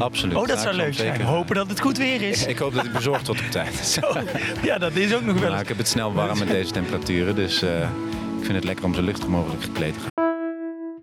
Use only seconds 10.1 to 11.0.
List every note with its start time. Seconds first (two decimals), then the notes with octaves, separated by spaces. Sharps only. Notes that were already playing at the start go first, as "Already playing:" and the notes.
10.18 E4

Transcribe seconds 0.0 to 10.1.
Absoluut. Oh, dat zou leuk zijn. zeker- Hopen dat het goed weer is. Ik hoop dat hij bezorgd wordt op tijd. Zo. Ja, dat is ook nog wel Nou, ik heb het snel warm met deze temperaturen, dus ik vind het lekker om zo luchtig mogelijk gekleed te gaan.